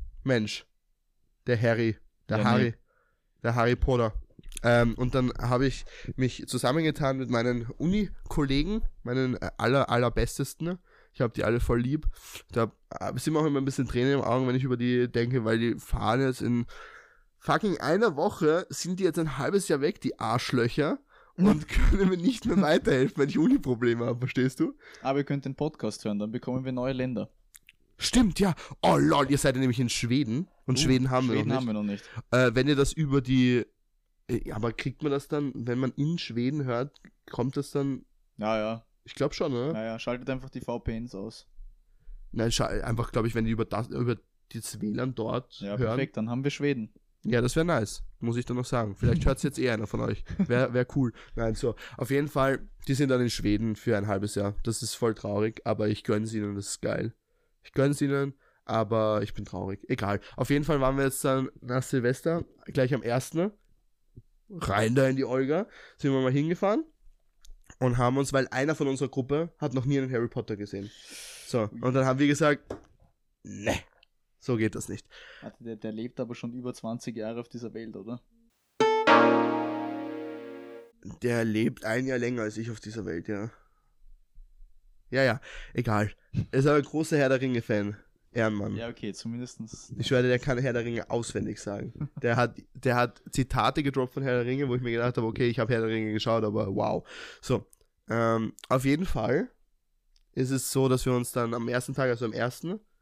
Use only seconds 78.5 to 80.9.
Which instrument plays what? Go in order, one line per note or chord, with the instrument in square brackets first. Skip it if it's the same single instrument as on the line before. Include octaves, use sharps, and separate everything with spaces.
[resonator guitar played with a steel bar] A4
[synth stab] A#2 A#3 C#4 [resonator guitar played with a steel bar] D#4